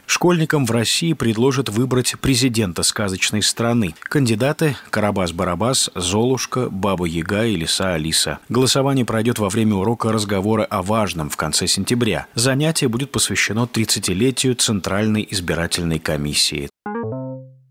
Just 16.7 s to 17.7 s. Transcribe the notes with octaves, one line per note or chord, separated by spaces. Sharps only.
G#3
A#3
A2
C3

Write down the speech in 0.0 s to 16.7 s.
Школьникам в России предложат выбрать президента сказочной страны. Кандидаты– Карабас-Барабас, Золушка, Баба-Яга и Лиса Алиса. Голосование пройдет во время урока разговора о важном в конце сентября. Занятие будет посвящено 30-летию Центральной избирательной комиссии.